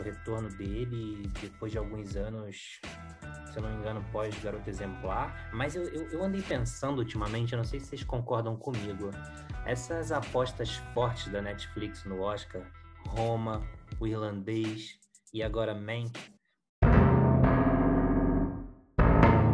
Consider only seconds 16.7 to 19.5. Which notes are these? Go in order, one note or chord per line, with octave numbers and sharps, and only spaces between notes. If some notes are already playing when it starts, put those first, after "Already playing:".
G#1 D2 A#3
E2 C3 G3 A3
E1 F#2 B2 C4
D#1 A1
E2 A2 D3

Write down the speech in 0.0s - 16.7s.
o retorno dele depois de alguns anos, se eu não me engano, pós Garoto Exemplar. Mas eu, eu, eu andei pensando ultimamente, eu não sei se vocês concordam comigo, essas apostas fortes da Netflix no Oscar, Roma, O Irlandês e agora Mank,